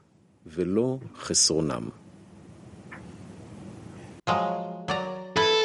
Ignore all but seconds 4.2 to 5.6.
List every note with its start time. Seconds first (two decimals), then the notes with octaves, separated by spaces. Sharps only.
4.27 F3 F#3 G#3
4.88 F#3 D5 A#5
5.37 E4 A4 B4